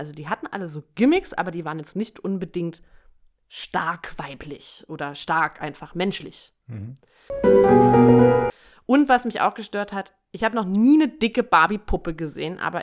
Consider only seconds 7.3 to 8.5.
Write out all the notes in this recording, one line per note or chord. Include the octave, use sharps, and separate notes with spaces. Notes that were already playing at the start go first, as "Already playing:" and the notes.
Already playing: C#5
G3 B4
G4
B2 G#4
B2 A#4
A#4
A#3 B4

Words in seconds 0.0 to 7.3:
Also die hatten alle so Gimmicks, aber die waren jetzt nicht unbedingt stark weiblich oder stark einfach menschlich. Mhm.